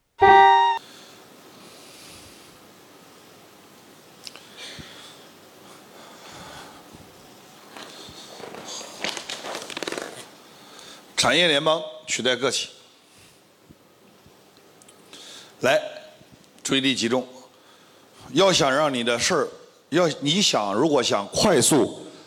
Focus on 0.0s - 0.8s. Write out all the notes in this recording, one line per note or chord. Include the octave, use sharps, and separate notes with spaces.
G4 A#5